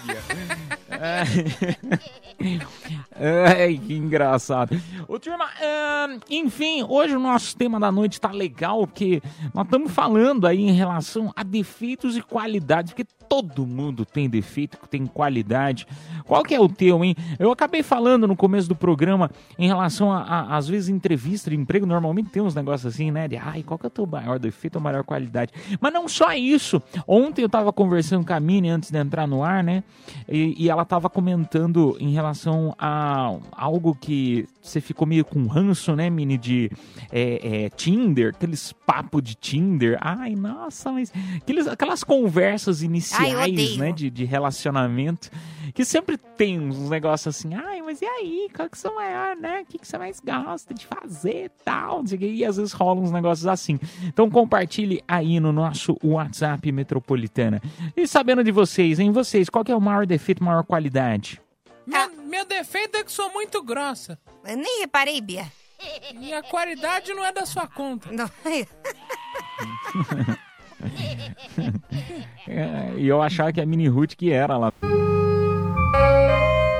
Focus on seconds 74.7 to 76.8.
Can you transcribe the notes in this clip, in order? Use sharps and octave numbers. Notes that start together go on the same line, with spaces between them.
G2 D3 F3 G#4
E1 F2 D6
B1 C#4
C5 D#5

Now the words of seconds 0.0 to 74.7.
Bia. Ai, Ai, que engraçado. Ô, turma, enfim, hoje o nosso tema da noite tá legal, porque nós estamos falando aí em relação a defeitos e qualidades, porque todo mundo tem defeito, tem qualidade. Qual que é o teu, hein? Eu acabei falando no começo do programa em relação a, a- às vezes, entrevista de emprego, normalmente tem uns negócios assim, né? De, ai, qual que é o teu maior defeito ou maior qualidade? Mas não só isso. Ontem eu tava conversando com a Mini antes de entrar no ar, né? E, e ela tava comentando em relação a algo que você ficou meio com ranço, né, Mini? De é, é, Tinder, aqueles papos de Tinder. Ai, nossa, mas aqueles, aquelas conversas iniciais, odeio. né? De, de relacionamento. Que sempre tem uns negócios assim, ai, mas e aí? Qual que é o seu maior, né? O que, que você mais gosta de fazer tal? E às vezes rolam uns negócios assim. Então compartilhe aí no nosso WhatsApp Metropolitana. E sabendo de vocês, hein? Vocês, qual que é o maior defeito, maior qualidade? Meu, meu defeito é que sou muito grossa. Eu nem reparei, Bia. E a qualidade não é da sua conta. Não. É, E eu achava que a Mini Ruth que era lá,